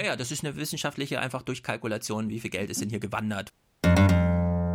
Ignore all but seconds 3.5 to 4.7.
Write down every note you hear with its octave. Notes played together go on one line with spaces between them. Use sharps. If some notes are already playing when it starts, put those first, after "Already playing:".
F2
G2
F2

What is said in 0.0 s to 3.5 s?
Ja, ja, das ist eine wissenschaftliche einfach Durchkalkulation, wie viel Geld ist denn hier gewandert